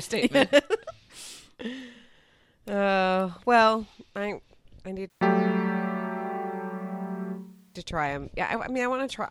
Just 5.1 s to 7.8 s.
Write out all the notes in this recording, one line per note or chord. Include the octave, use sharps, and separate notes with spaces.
F#3 G3 A3 G4 A4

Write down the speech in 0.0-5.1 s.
statement Uh, well, I I need